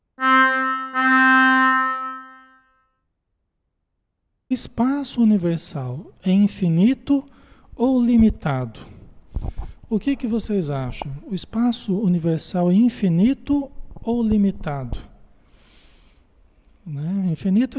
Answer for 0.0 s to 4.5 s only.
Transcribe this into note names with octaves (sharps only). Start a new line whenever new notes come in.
C4
C4